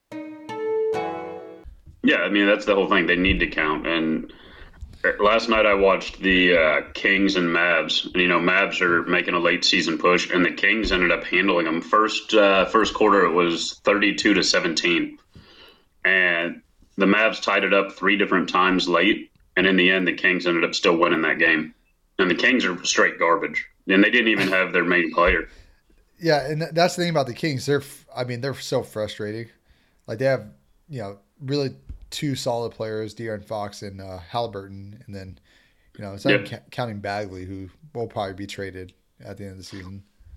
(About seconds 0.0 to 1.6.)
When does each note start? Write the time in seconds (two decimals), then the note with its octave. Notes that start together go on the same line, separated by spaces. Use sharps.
0.12 D#4
0.49 A4
0.93 F#2 E3 F#4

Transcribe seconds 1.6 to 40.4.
Yeah, I mean that's the whole thing. They need to count. And last night I watched the uh, Kings and Mavs. And, you know, Mavs are making a late season push, and the Kings ended up handling them. First uh, first quarter it was thirty two to seventeen, and the Mavs tied it up three different times late. And in the end, the Kings ended up still winning that game. And the Kings are straight garbage, and they didn't even have their main player. Yeah, and that's the thing about the Kings. They're, I mean, they're so frustrating. Like they have, you know, really two solid players, De'Aaron Fox and uh, Halliburton, and then, you know, it's not yep. counting Bagley, who will probably be traded at the end of the season.